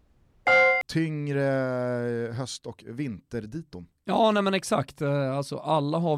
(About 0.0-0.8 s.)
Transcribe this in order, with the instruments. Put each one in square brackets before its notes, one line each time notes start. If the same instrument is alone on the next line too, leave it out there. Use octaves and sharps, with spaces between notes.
[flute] C5 [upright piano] F#5 C6 F6 [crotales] C7